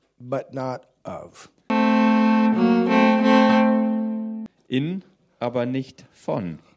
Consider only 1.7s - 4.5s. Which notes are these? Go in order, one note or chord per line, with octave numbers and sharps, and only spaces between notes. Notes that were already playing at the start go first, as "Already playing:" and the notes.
Already playing: A3 C4
F#3 A#3
A3 C4
A3 C4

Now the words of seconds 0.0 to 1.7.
but not of.